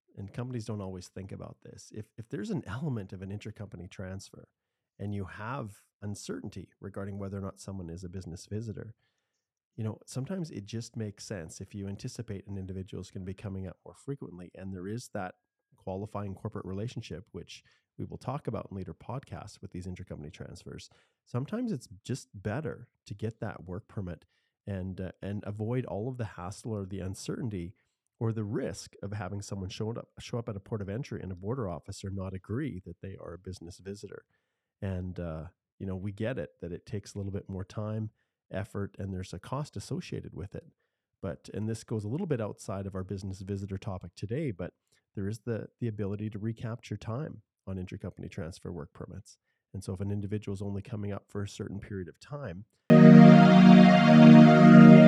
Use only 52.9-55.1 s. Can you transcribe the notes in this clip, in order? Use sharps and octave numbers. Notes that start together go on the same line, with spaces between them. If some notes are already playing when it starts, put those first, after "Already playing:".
Already playing: D#3 F#3 A#3 D#5
F5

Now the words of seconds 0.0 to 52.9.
and companies don't always think about this. If if there's an element of an intercompany transfer, and you have uncertainty regarding whether or not someone is a business visitor, you know, sometimes it just makes sense if you anticipate an individual is going to be coming up more frequently and there is that qualifying corporate relationship, which we will talk about in later podcasts with these intercompany transfers. Sometimes it's just better to get that work permit and uh, and avoid all of the hassle or the uncertainty or the risk of having someone show up show up at a port of entry and a border officer not agree that they are a business visitor. And, uh, you know, we get it that it takes a little bit more time, effort, and there's a cost associated with it. But, and this goes a little bit outside of our business visitor topic today, but there is the, the ability to recapture time on intercompany transfer work permits. And so if an individual is only coming up for a certain period of time,